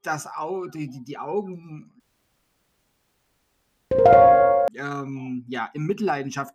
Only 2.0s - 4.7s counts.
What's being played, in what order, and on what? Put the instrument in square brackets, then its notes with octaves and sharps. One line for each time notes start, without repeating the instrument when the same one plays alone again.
[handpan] C5
A#4
F5
C#5